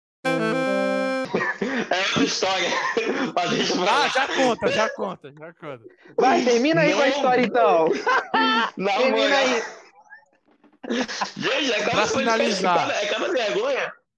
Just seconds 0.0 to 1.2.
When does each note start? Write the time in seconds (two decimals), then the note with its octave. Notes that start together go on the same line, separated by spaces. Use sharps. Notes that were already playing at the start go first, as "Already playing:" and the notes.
0.25 E3 C4
0.39 A3
0.53 C4
0.66 G3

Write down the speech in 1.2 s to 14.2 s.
É outra história. Mas deixa pra Ah, já conta, já conta, já conta. Vai, termina aí com a Não. história então. Não, Termina mano. aí. Gente, é Pra cada, finalizar. cada- é cada vergonha.